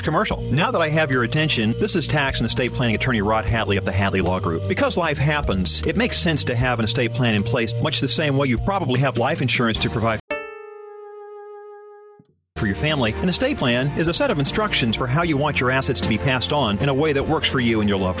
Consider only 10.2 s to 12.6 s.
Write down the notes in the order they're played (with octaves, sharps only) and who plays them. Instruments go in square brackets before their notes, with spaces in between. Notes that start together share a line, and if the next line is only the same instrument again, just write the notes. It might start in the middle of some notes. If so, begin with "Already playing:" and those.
[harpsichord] D4 [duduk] G#4 [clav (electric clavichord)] A4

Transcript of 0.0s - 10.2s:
commercial. Now that I have your attention, this is tax and estate planning attorney Rod Hatley of the Hatley Law Group. Because life happens, it makes sense to have an estate plan in place, much the same way you probably have life insurance to provide